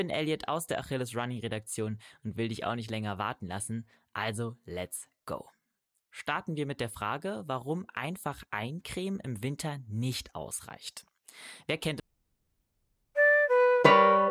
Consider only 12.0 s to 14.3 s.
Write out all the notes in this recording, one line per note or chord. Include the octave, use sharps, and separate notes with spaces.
D5
B4
G3 A#4 B4 C#5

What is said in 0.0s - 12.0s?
bin Elliot aus der Achilles Running Redaktion und will dich auch nicht länger warten lassen, also let's go. Starten wir mit der Frage, warum einfach Eincreme im Winter nicht ausreicht. Wer kennt